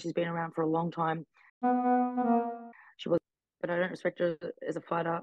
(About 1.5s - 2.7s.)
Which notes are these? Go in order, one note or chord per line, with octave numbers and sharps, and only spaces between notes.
B3
B3
B3
A#3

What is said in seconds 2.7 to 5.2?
She was, but I don't respect her as a fighter.